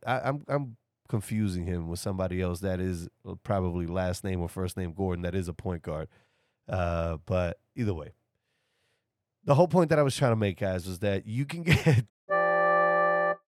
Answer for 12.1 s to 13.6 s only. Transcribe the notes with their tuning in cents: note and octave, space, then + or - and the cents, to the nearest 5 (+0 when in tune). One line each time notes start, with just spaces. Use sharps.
F3 -25 G4 +0 D5 +0